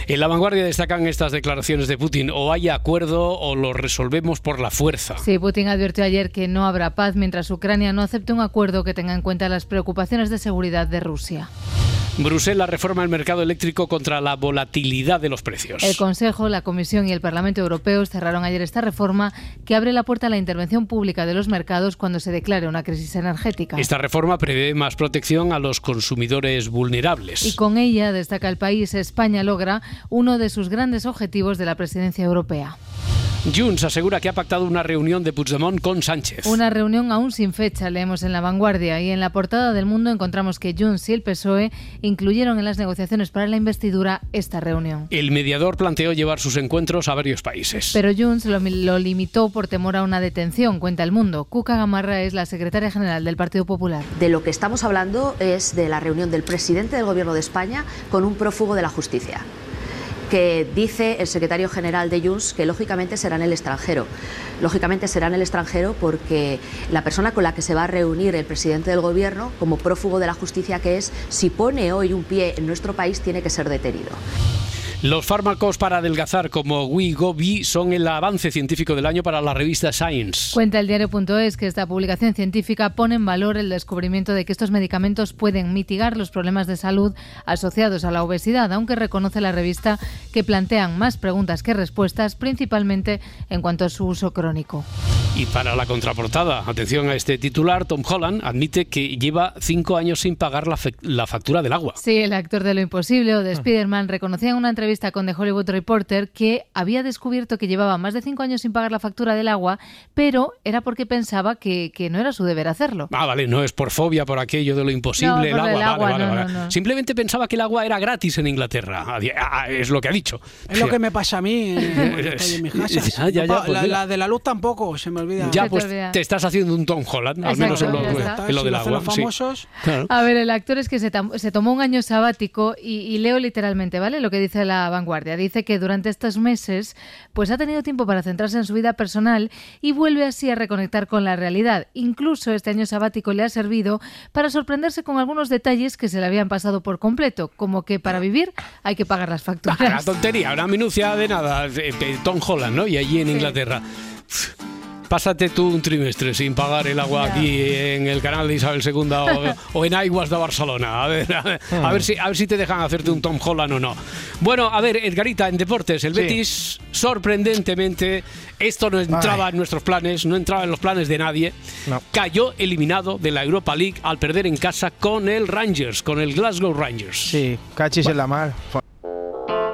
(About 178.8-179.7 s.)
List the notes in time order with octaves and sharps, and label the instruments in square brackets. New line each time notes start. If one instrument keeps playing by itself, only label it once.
[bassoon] F2
C2
[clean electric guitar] F3 [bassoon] A3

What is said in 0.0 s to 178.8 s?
En la vanguardia destacan estas declaraciones de Putin: o hay acuerdo o lo resolvemos por la fuerza. Sí, Putin advirtió ayer que no habrá paz mientras Ucrania no acepte un acuerdo que tenga en cuenta las preocupaciones de seguridad de Rusia. Bruselas reforma el mercado eléctrico contra la volatilidad de los precios. El Consejo, la Comisión y el Parlamento Europeo cerraron ayer esta reforma que abre la puerta a la intervención pública de los mercados cuando se declare una crisis energética. Esta reforma prevé más protección a los consumidores vulnerables. Y con ella, destaca el país, España logra uno de sus grandes objetivos de la presidencia europea. Junts asegura que ha pactado una reunión de Puigdemont con Sánchez. Una reunión aún sin fecha, leemos en La Vanguardia, y en la portada del Mundo encontramos que Junts y el PSOE incluyeron en las negociaciones para la investidura esta reunión. El mediador planteó llevar sus encuentros a varios países. Pero Junts lo, lo limitó por temor a una detención, cuenta el Mundo. Cuca Gamarra es la secretaria general del Partido Popular. De lo que estamos hablando es de la reunión del presidente del Gobierno de España con un prófugo de la justicia que dice el secretario general de Junts que lógicamente será en el extranjero. Lógicamente será en el extranjero porque la persona con la que se va a reunir el presidente del gobierno, como prófugo de la justicia que es, si pone hoy un pie en nuestro país, tiene que ser detenido. Los fármacos para adelgazar como Wegovy son el avance científico del año para la revista Science. Cuenta el diario.es que esta publicación científica pone en valor el descubrimiento de que estos medicamentos pueden mitigar los problemas de salud asociados a la obesidad, aunque reconoce la revista que plantean más preguntas que respuestas, principalmente en cuanto a su uso crónico. Y para la contraportada, atención a este titular, Tom Holland admite que lleva cinco años sin pagar la, factura del agua. Sí, el actor de Lo Imposible o de Spider-Man reconocía en una entrevista con The Hollywood Reporter que había descubierto que llevaba más de cinco años sin pagar la factura del agua, pero era porque pensaba que, que no era su deber hacerlo. Ah, vale, no es por fobia, por aquello de lo imposible, No, el agua, el vale, agua, vale, no, vale. no, no. Simplemente pensaba que el agua era gratis en Inglaterra. Ah, ah, Es lo que ha dicho. Es lo que me pasa a mí eh, cuando estoy en mi casa. Ya, ya, ya, No pa- pues la, de la luz tampoco, se me olvida. Ya, pues te estás haciendo un Tom Holland, al menos en lo, en lo del agua. los sí. famosos. Claro. A ver, el actor es que se, se tomó un año sabático y, y leo literalmente, ¿vale? Lo que dice la vanguardia. Dice que durante estos meses pues ha tenido tiempo para centrarse en su vida personal y vuelve así a reconectar con la realidad. Incluso este año sabático le ha servido para sorprenderse con algunos detalles que se le habían pasado por completo, como que para vivir hay que pagar las facturas. Una tontería, una minucia de nada. Tom Holland, ¿no? Y allí en Inglaterra. Pásate tú un trimestre sin pagar el agua aquí en el canal de Isabel II o, o en Aiguas de Barcelona. A ver, a, ver, a ver si, a ver si te dejan hacerte un Tom Holland o no. Bueno, a ver, Edgarita, en deportes, el Sí. Betis, sorprendentemente, esto no entraba Ay. en nuestros planes, no entraba en los planes de nadie. Cayó eliminado de la Europa League al perder en casa con el Rangers, con el Glasgow Rangers. Sí, cachis en la mar.